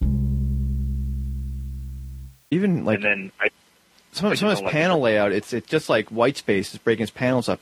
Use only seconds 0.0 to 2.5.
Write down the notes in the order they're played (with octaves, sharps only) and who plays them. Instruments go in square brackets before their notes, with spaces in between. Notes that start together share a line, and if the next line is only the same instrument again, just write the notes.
[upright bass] C2 G#3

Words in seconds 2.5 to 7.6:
Even, like- and then I some, some of his don't like panel layout, it's it's just like white space. It's breaking his panels up.